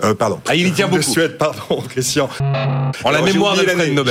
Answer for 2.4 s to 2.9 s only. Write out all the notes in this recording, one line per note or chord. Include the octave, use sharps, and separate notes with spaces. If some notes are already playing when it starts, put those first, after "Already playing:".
Already playing: C#3
C#5 E5
B3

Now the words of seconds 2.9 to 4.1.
En la mémoire d'Alfred l'année.